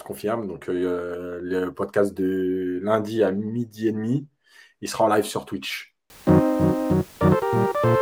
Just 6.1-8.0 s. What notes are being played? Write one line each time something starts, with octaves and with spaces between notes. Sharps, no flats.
F#2 D#3 F#3 C4 D#4
F#2 D#3 F#3
F#2 D#3 F#3
F#2 D#3 F#3 A#4 D5
A4 C5
G4 A#4
A#2 G3
D5
A#2 A4 C5